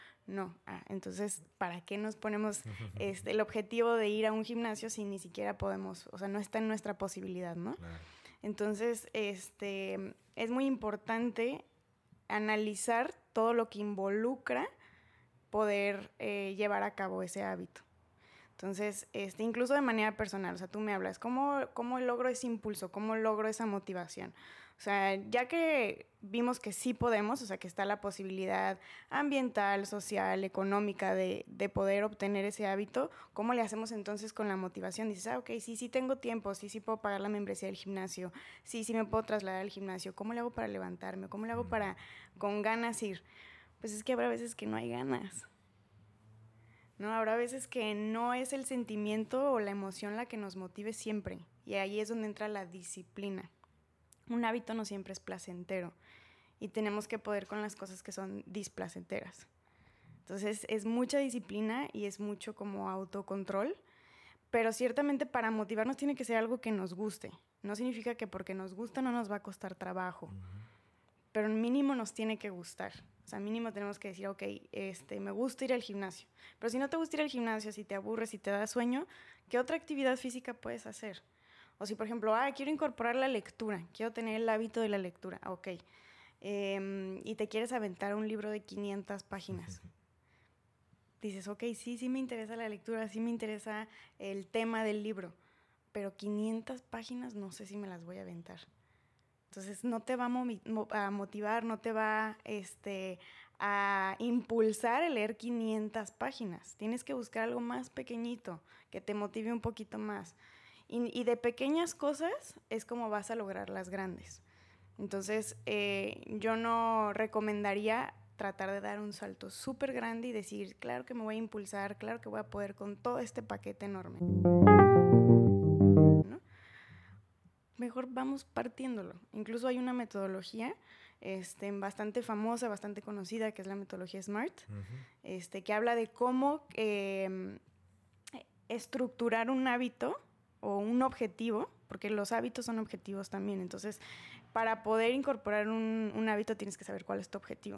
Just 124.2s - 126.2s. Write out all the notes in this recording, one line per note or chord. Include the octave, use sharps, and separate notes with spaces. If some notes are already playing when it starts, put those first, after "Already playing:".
Already playing: F3
G2
F3
G2
G#4
A#2 G4
F3
A#2
A#2
G2
D#3
G2
D#3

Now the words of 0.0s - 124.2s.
No, ah, entonces, ¿para qué nos ponemos este, el objetivo de ir a un gimnasio si ni siquiera podemos, o sea, no está en nuestra posibilidad, ¿no? Entonces, este, es muy importante analizar todo lo que involucra poder eh, llevar a cabo ese hábito. Entonces, este, incluso de manera personal, o sea, tú me hablas, ¿cómo, ¿cómo logro ese impulso? ¿Cómo logro esa motivación? O sea, ya que vimos que sí podemos, o sea, que está la posibilidad ambiental, social, económica de, poder obtener ese hábito, ¿cómo le hacemos entonces con la motivación? Dices, ah, ok, sí, sí tengo tiempo, sí, sí puedo pagar la membresía del gimnasio, sí, sí me puedo trasladar al gimnasio, ¿cómo le hago para levantarme? ¿Cómo le hago para con ganas ir? Pues es que habrá veces que no hay ganas. ¿No? Habrá veces que no es el sentimiento o la emoción la que nos motive siempre. Y ahí es donde entra la disciplina un hábito no siempre es placentero y tenemos que poder con las cosas que son displacenteras. Entonces es mucha disciplina y es mucho como autocontrol, pero ciertamente para motivarnos tiene que ser algo que nos guste. No significa que porque nos gusta no nos va a costar trabajo, pero mínimo nos tiene que gustar. O sea, mínimo tenemos que decir, ok, este, me gusta ir al gimnasio. Pero si no te gusta ir al gimnasio, si te aburres, si te da sueño, ¿qué otra actividad física puedes hacer? O si, por ejemplo, ah, quiero incorporar la lectura, quiero tener el hábito de la lectura, ok. Em, y te quieres aventar un libro de 500 páginas. Dices, ok, sí, sí me interesa la lectura, sí me interesa el tema del libro, pero 500 páginas no sé si me las voy a aventar. Entonces no te va a motivar, no te va este, a impulsar el leer 500 páginas. Tienes que buscar algo más pequeñito, que te motive un poquito más. Y, de pequeñas cosas es como vas a lograr las grandes. Entonces, eh, yo no recomendaría tratar de dar un salto súper grande y decir, claro que me voy a impulsar, claro que voy a poder con todo este paquete enorme,